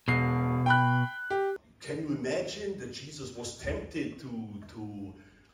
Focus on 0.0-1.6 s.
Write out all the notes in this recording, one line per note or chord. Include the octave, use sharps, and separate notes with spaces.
E1 B2 C7
G5 B5 F#6
G4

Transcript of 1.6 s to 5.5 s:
can you imagine that Jesus was tempted to, to,